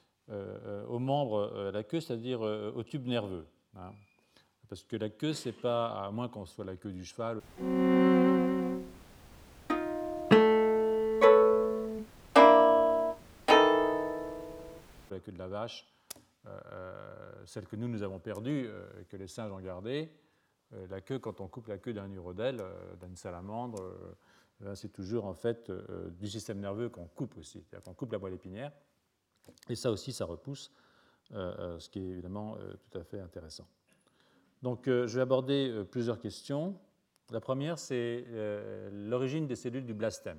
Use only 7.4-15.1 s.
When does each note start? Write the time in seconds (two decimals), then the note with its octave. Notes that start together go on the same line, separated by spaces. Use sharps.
7.62 F#3 C4
9.70 D#4 F4
10.32 A3
11.21 A4 B4 C#5
12.36 A#3 D4 E4
13.48 D#3 E3 D#4 A4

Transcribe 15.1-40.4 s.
la queue de la vache, celle que nous, nous avons perdue, que les singes ont gardée, la queue, quand on coupe la queue d'un urodèle, d'une salamandre, c'est toujours en fait du système nerveux qu'on coupe aussi, c'est-à-dire qu'on coupe la moelle épinière. Et ça aussi, ça repousse, ce qui est évidemment tout à fait intéressant. Donc, je vais aborder plusieurs questions. La première, c'est euh, l'origine des cellules du blastème.